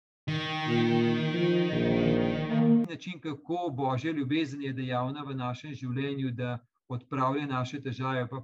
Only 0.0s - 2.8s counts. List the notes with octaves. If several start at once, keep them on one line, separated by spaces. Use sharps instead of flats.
D#3
A#2
F3
A#1
A#3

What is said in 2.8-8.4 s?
način, kako Božja ljubezen je dejavna v našem življenju, da odpravlja naše težave in